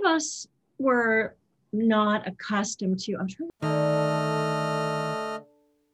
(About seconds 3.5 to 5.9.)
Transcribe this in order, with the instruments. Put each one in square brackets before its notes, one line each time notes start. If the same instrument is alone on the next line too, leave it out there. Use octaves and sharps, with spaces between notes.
[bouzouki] D3 [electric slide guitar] D#3 [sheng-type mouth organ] A3 D#5 F6